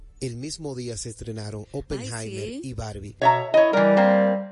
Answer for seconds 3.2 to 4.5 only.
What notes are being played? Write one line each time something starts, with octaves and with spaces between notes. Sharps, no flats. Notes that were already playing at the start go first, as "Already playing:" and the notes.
B2 C#5 E5 A#5
E4 C#5 D#5
E3 G3 A#4
A#3 C4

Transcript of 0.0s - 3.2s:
el mismo día se estrenaron Oppenheimer sí. y Barbie.